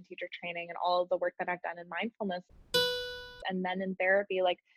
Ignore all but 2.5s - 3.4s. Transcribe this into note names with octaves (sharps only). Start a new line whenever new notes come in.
B4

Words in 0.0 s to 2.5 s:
teacher training, and all of the work that I've done in mindfulness.